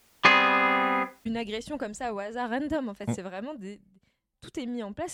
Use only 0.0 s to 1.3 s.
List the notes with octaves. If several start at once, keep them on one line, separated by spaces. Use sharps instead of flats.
G3 B3 C4 G#4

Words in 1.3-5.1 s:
une agression comme ça au hasard random. En fait, On- c'est vraiment des tout est mis en place.